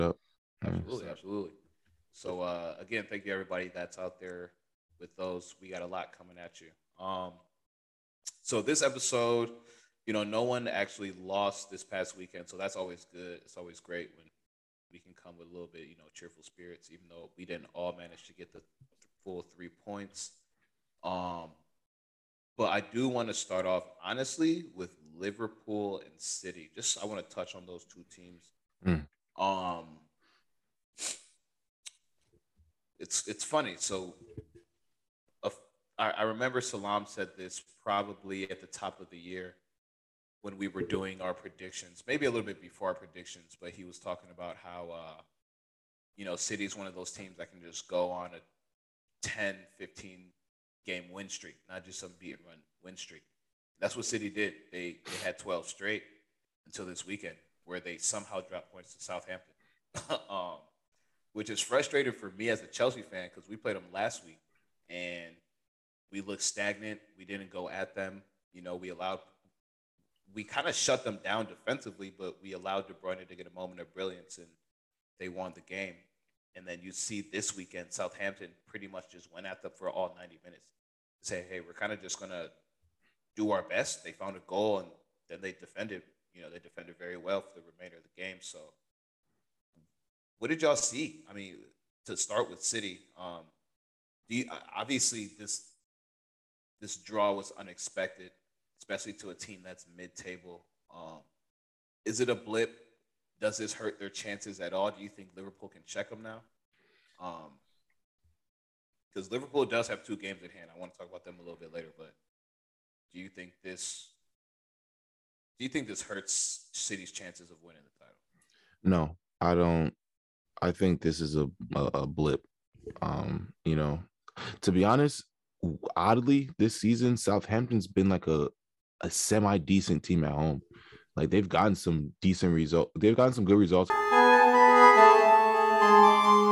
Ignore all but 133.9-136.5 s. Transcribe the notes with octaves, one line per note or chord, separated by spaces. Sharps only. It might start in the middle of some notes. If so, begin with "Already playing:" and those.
Already playing: G#4 A5
B3 G#5
A5
B3
B5
G#4
B5
A3 A5
A3
G#4
G#3 C6
D6
G#3
C6